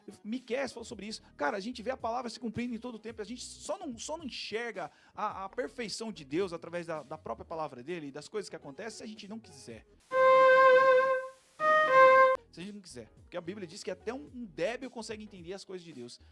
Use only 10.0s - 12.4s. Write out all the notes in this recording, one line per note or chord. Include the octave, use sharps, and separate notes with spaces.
C5
D#5
C5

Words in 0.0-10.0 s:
Miqueias falou sobre isso. Cara, a gente vê a palavra se cumprindo em todo o tempo. A gente só não, só não enxerga a, a perfeição de Deus através da, da própria palavra dele e das coisas que acontecem se a gente não quiser.